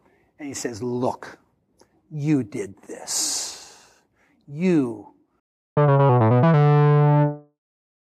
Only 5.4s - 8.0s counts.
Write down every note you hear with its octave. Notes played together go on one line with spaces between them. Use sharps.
D3
C#3
C#3
B2
A2
B2
E3
D3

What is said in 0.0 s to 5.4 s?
and he says, Look, you did this. You